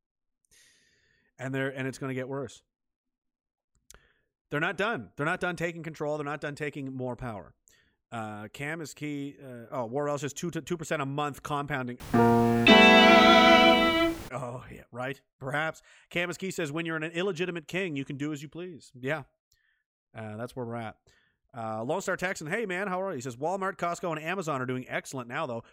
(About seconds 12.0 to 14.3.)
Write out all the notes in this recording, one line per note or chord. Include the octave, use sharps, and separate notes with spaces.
A#2 A#4
G3 A3 B3 E4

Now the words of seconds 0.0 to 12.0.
and they're and it's going to get worse. They're not done. They're not done taking control. They're not done taking more power. Uh, Cam is key. Uh, oh, Warrell says two two percent a month compounding.